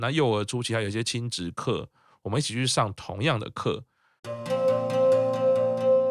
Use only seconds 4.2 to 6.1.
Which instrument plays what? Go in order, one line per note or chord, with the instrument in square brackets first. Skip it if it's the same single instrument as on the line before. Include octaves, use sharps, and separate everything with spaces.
[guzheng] A#2
F3 C4
A#2
F3 C4
A#2
F3 C4
A#2
F3 C4